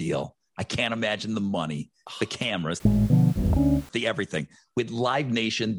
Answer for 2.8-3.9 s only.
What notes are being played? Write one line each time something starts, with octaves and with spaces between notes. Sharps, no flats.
G#1 A2 G#3
B2 D3 F3
D#1 G#1 E2 G2
D2 C#4 D4